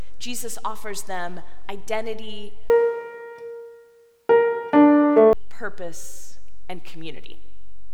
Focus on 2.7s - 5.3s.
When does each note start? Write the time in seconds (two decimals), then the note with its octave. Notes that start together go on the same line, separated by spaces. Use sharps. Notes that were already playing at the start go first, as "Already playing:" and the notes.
Already playing: A#4
4.29 A#4
4.73 D4
5.16 A3